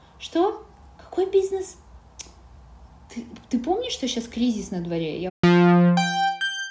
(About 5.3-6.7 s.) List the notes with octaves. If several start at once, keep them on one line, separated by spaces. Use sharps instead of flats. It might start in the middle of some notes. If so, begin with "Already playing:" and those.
F3
G5
G6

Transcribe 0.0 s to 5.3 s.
Что? Какой бизнес? Ты, ты помнишь, что сейчас кризис на дворе? Я